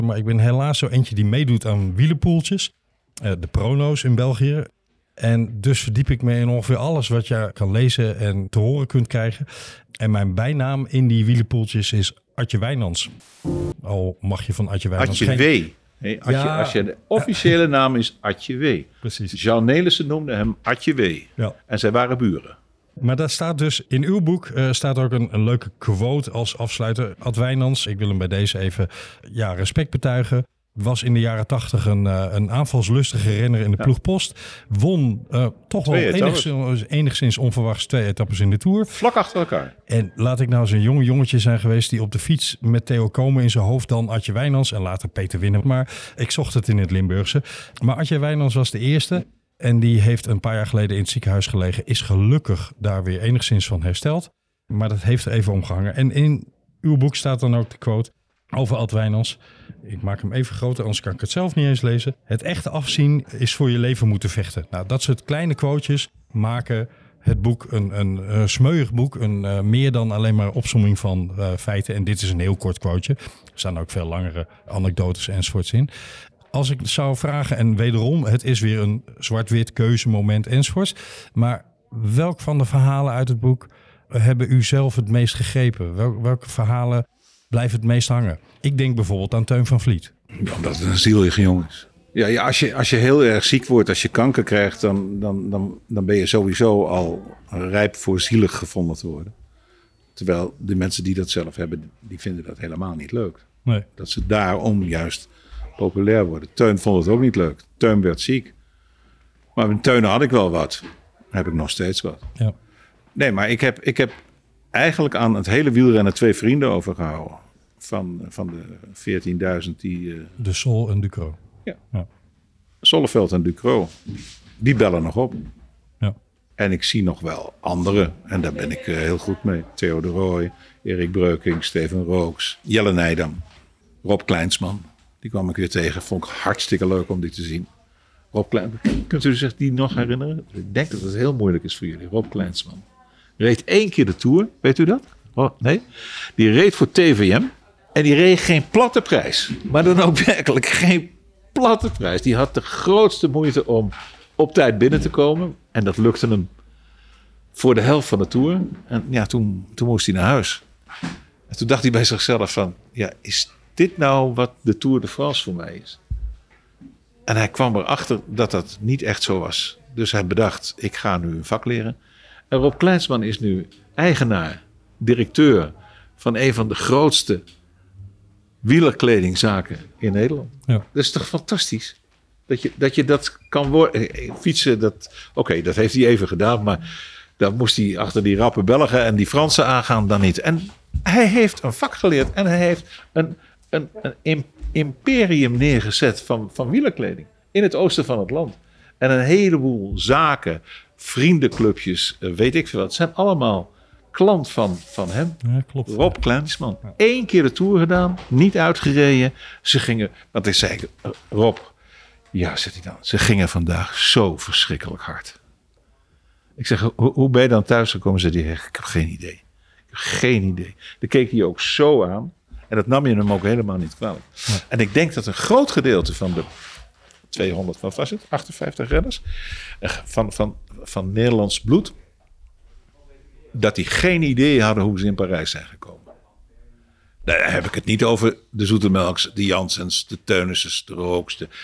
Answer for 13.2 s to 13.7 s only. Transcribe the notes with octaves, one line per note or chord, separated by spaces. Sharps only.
G1 F2 D3 F3